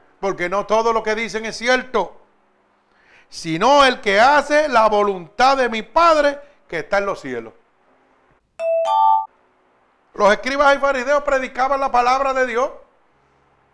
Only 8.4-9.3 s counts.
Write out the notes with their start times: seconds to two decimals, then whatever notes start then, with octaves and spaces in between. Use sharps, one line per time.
8.59 E5
8.85 G5 A5 D6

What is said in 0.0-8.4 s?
porque no todo lo que dicen es cierto, sino el que hace la voluntad de mi Padre que está en los cielos.